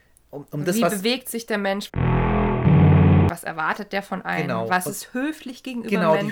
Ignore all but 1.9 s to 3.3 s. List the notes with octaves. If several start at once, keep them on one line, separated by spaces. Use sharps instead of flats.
E1
F#2 D3 E3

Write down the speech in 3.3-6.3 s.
Was erwartet der von einem? Genau. Was ist höflich gegenüber Genau, Menschen?